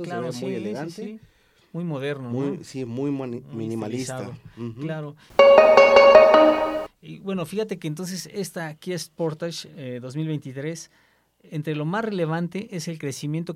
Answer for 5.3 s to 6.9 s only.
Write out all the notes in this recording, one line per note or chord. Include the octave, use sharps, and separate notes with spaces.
C#5
D#5
C#5
C#5
D#5
D#4